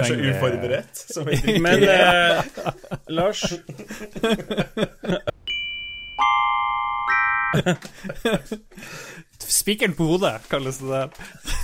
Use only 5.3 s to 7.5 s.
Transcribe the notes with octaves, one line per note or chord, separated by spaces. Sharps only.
D7 F#7
G#5 A#5 C6 D6 C7 G7
E6 G6 A#6 B6 D7